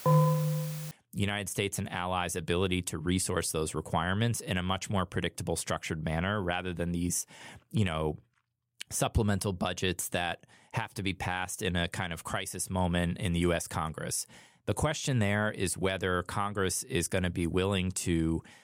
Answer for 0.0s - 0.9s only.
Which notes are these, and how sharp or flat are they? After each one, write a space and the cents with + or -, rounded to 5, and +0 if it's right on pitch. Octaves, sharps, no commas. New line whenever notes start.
D#3 -20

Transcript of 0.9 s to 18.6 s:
United States and allies' ability to resource those requirements in a much more predictable, structured manner rather than these, you know, supplemental budgets that have to be passed in a kind of crisis moment in the US Congress. The question there is whether Congress is going to be willing to